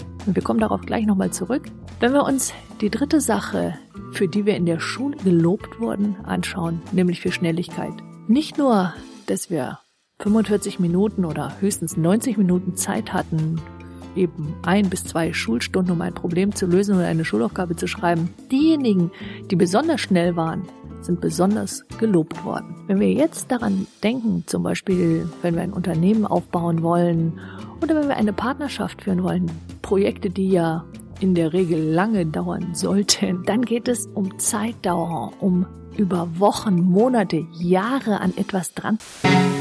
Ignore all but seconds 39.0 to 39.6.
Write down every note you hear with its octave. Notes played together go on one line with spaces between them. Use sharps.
C#3 F#3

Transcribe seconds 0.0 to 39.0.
Und wir kommen darauf gleich nochmal zurück. Wenn wir uns die dritte Sache, für die wir in der Schule gelobt wurden, anschauen, nämlich für Schnelligkeit. Nicht nur, dass wir 45 Minuten oder höchstens 90 Minuten Zeit hatten, eben ein bis zwei Schulstunden, um ein Problem zu lösen oder eine Schulaufgabe zu schreiben. Diejenigen, die besonders schnell waren, sind besonders gelobt worden. Wenn wir jetzt daran denken, zum Beispiel, wenn wir ein Unternehmen aufbauen wollen oder wenn wir eine Partnerschaft führen wollen, Projekte, die ja in der Regel lange dauern sollten, dann geht es um Zeitdauer, um über Wochen, Monate, Jahre an etwas dran